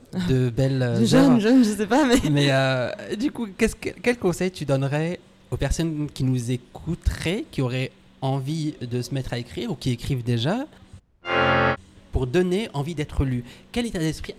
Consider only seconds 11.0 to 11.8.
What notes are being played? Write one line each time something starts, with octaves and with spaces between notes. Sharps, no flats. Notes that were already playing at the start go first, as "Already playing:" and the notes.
F2 C3 F3 A3 C#4 F5